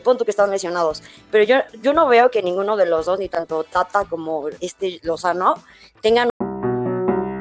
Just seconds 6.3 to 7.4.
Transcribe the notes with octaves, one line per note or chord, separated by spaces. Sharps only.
C2
B2
F#3
C2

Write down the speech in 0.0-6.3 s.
punto que están lesionados, pero yo, yo no veo que ninguno de los dos, ni tanto Tata como este Lozano, tengan